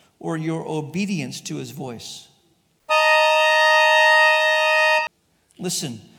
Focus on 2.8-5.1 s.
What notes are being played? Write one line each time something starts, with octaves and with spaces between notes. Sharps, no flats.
D#5 A5 A#5 D#6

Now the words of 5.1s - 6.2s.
Listen,